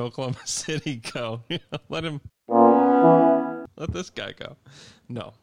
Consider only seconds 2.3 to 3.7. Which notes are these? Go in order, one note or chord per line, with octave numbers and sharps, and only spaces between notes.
A#2 B3 C#4
E3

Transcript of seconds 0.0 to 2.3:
Oklahoma City go. let him.